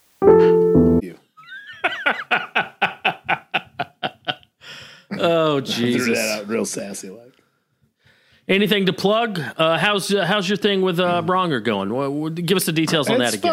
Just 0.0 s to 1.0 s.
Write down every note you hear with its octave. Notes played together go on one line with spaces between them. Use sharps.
G4
F3 A4
E2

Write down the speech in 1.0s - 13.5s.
you? oh Threw Jesus! that out real sassy like. Anything to plug? Uh, how's uh, how's your thing with uh, Bronger going? Well, give us the details on It's that again.